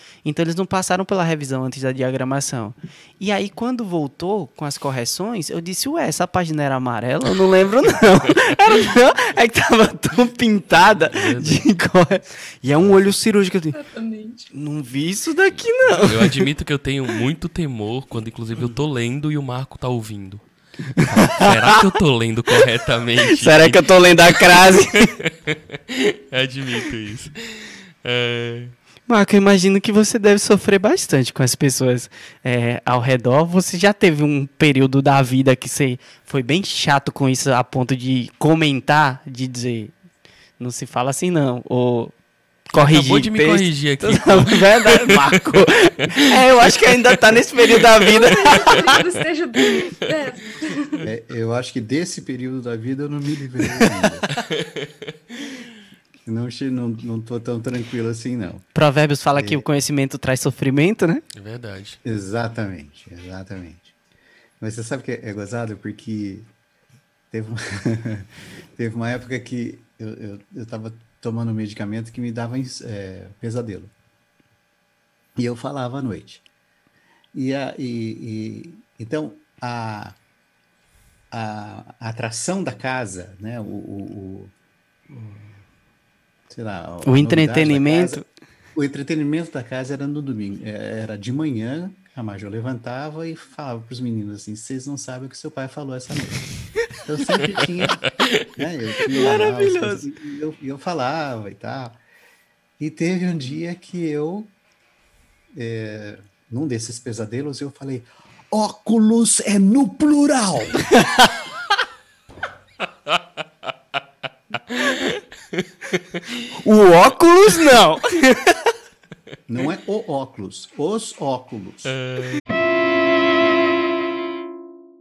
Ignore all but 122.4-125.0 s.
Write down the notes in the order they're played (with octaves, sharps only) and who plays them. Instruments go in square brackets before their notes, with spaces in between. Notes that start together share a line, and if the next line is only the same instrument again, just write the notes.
[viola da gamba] C#4 E4 F4 [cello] E5